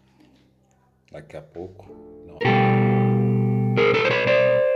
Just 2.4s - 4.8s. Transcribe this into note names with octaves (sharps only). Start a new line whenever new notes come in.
A#4
B2 G3 G4 A4
G#4 A#4
A4 B4
C5
B4 C#5
C5 D5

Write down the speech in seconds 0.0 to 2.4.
Daqui a pouco, não